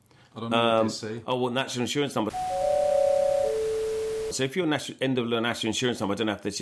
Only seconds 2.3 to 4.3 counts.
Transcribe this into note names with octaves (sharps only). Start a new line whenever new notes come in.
F#5
C#5
D5
C#5
A4